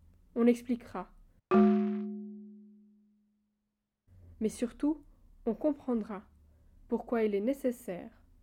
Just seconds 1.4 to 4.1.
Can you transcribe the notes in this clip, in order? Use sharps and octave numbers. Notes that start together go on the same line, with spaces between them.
G#3 F#4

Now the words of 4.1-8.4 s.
mais surtout, on comprendra pourquoi il est nécessaire